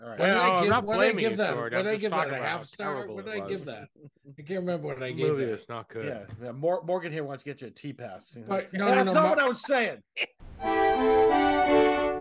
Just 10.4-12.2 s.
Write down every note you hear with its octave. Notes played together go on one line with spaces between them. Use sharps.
A3 E4 G4 G5
C4 E4 A4
D4 G4 F#5
D4 F#4 A4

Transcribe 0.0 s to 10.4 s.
All right. what did Well, I I'm give, not what I blaming give you, that? What I'm did I give that? A half star? terrible What did I give that? I can't remember what I gave movie that. is not good. Yeah, yeah. Morgan here wants to get you a T pass. But no, That's no, no, not what I was saying.